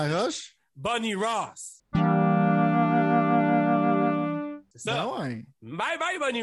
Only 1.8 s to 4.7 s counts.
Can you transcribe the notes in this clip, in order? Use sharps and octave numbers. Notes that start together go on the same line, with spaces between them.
E3 G3 A#3 D4